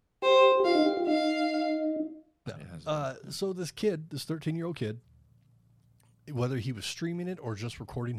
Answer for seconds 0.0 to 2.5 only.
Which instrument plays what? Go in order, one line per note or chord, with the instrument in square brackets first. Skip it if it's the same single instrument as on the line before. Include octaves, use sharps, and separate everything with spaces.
[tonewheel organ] G4 [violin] C5
[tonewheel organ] G4
[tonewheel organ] F4 [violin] F5
[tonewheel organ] D#4
G4
F4
[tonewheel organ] D#4 [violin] F5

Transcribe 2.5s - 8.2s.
No. it has Uh, so this kid, this 13 year old kid, whether he was streaming it or just recording